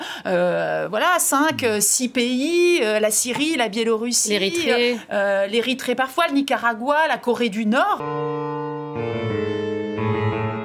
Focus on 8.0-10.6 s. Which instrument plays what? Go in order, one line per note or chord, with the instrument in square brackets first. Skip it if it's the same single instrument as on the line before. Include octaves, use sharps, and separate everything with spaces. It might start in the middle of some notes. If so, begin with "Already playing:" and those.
Already playing: [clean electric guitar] D3 [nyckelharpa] A#4
[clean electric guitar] A#2 [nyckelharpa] A4
[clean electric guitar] A2
G#2
[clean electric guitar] A2 [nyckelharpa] G#4
[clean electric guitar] A2
A2